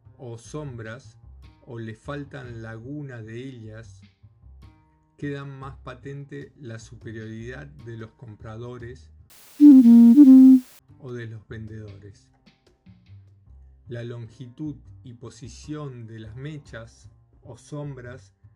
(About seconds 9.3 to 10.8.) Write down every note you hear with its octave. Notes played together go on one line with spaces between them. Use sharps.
D4
C4
A#3
D4
C4